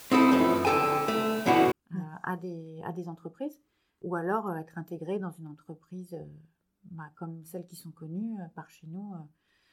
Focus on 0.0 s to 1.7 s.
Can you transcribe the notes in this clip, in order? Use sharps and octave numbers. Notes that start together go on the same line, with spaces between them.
C4 D#4 E4 A4
F#2 E3 F3 A3
D3 A4 G5 G#5
A3
F#2 B2 D3 E3 E4 F#4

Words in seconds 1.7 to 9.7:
euh, à, des, à des entreprises. Ou alors être intégré dans une entreprise bah, comme celles qui sont connues par chez nous,